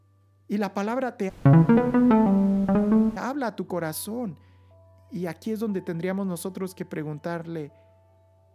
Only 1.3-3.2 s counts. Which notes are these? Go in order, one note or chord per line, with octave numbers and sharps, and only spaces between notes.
C#3
E3
A#3
B3
B3
A3
G3
G3
G#3
A3